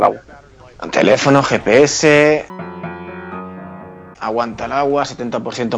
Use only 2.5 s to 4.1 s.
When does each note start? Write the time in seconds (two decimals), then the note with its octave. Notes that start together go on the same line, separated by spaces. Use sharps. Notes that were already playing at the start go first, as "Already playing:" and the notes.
Already playing: F#3 B5
2.59 F2
2.83 F2
3.07 F#3
3.32 F#2 D#6
3.57 G#1
3.81 F#2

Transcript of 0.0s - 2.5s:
agua. Teléfono, GPS,